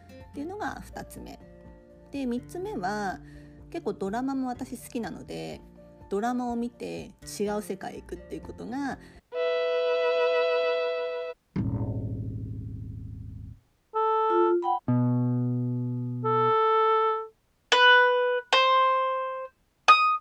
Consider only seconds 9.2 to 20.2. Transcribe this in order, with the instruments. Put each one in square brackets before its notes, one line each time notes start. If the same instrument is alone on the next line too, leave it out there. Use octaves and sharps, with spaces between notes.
[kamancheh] B4 E5
[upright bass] D#1 G#1
[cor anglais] A4
[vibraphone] F4
F#5 G5 B5
[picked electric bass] B2
[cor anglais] A4
[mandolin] B4
C5
D#6